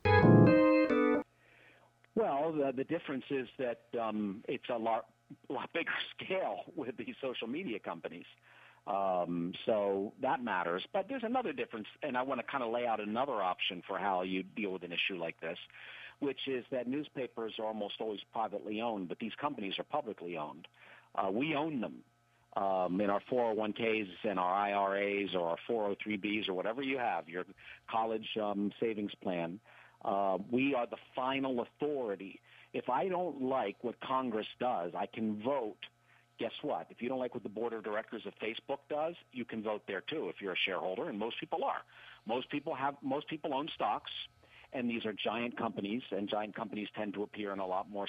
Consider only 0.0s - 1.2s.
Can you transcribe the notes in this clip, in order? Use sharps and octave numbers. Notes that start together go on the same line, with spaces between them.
G2 G#4 A4 B4 G#5
A#2 D3 E3 F3 G#3
D#4 C5
B3 D4 A4